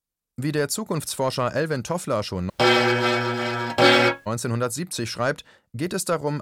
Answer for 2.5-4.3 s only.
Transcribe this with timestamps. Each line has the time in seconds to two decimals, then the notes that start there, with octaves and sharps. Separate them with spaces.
2.60 A#2
3.78 A#2 C#4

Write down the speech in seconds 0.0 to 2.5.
Wie der Zukunftsforscher Elvin Toffler schon